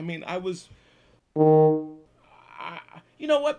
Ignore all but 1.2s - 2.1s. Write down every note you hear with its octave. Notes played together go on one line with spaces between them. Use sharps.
D#3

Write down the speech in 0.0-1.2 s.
I mean, I was,